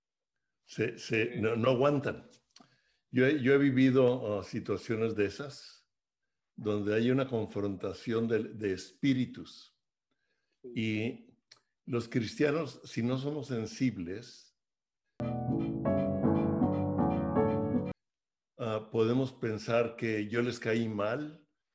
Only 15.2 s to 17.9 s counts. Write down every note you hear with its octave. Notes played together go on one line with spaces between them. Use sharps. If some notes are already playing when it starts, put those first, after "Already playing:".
Already playing: E2 B2 A3 D5 F#5
C#2 C#3 E3 A3
G1 F#2 C#3 G3 B3 C#5 E5
G1 F#2 E3 A3
G1 G2 D3 F#3
E2 C#3 F#3 A3
A1 G2 D3 A3 A4 C#5
D3 F#3 B3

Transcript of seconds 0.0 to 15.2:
Se, no, aguantan. Yo he, yo he vivido uh, situaciones de esas, donde hay una confrontación de, espíritus. Y los cristianos, si no somos sensibles,